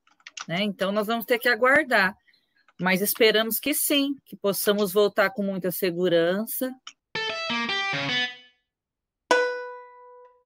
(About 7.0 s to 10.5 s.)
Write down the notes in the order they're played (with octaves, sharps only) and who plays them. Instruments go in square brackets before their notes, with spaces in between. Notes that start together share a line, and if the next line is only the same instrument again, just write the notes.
[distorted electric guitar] A4
E5
A#3
G4
C#3
B3
[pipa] B4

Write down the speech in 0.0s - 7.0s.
né? Então nós vamos ter que aguardar. Mas esperamos que sim, que possamos voltar com muita segurança,